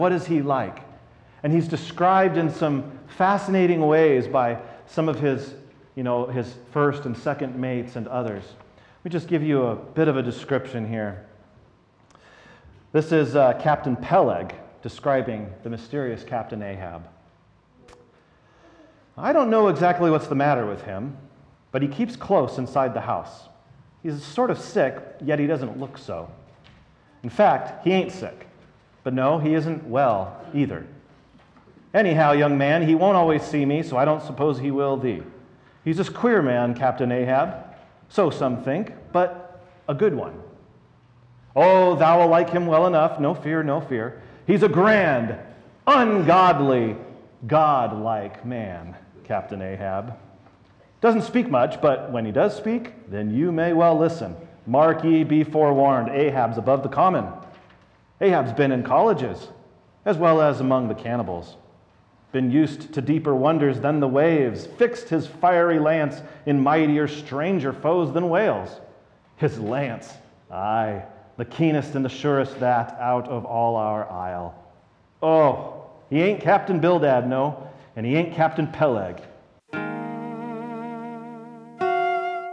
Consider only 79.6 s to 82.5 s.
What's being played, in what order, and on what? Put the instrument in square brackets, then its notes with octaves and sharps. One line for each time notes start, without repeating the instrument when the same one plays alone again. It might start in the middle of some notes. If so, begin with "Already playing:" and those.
[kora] D#3 G#3 [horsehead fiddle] A#3
[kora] F#4 [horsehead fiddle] F5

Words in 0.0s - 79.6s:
What is he like? And he's described in some fascinating ways by some of his, you know, his first and second mates and others. Let me just give you a bit of a description here. This is uh, Captain Peleg describing the mysterious Captain Ahab. I don't know exactly what's the matter with him, but he keeps close inside the house. He's sort of sick, yet he doesn't look so. In fact, he ain't sick. But no, he isn't well either. Anyhow, young man, he won't always see me, so I don't suppose he will thee. He's a queer man, Captain Ahab, so some think, but a good one. Oh, thou will like him well enough, no fear, no fear. He's a grand, ungodly, godlike man, Captain Ahab. Doesn't speak much, but when he does speak, then you may well listen. Mark ye, be forewarned, Ahab's above the common. Ahab's been in colleges, as well as among the cannibals. Been used to deeper wonders than the waves, fixed his fiery lance in mightier, stranger foes than whales. His lance, aye, the keenest and the surest that out of all our isle. Oh, he ain't Captain Bildad, no, and he ain't Captain Peleg.